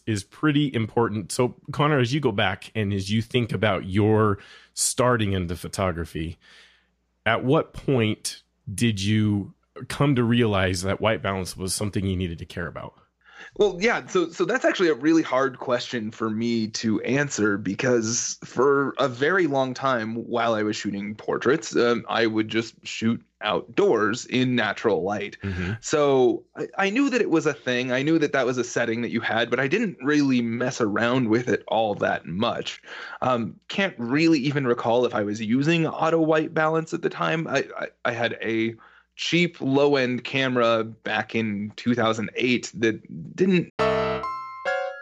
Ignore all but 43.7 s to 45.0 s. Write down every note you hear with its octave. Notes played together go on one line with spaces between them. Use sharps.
C2 A4 D#5 E5 C#6 E6
C6
C5 C#5 F#5 F6 G#6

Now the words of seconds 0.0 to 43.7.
is pretty important. So Connor, as you go back and as you think about your starting into photography, at what point did you come to realize that white balance was something you needed to care about? Well, yeah, so so that's actually a really hard question for me to answer because for a very long time while I was shooting portraits, um, I would just shoot outdoors in natural light. Mm-hmm. So I, I, knew that it was a thing. I knew that that was a setting that you had, but I didn't really mess around with it all that much. Um, can't really even recall if I was using auto white balance at the time. I, I, I had a cheap low end camera back in 2008 that didn't